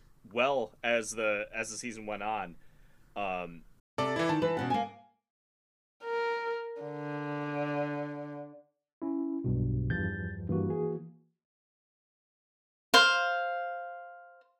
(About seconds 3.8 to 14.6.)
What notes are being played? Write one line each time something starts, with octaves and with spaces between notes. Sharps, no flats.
C3 A4 D5
E3 E4 D5
D#3 A5
E3 B4
B2 C#4 F#5
A#3 G#5
A#4
D3
C#4 E4
B1 G2 B2
E2 G2 F3 G6 A6
G2 E3 A#3 F#4
G#4
C5 F5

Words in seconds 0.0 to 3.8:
well as the as the season went on. Um,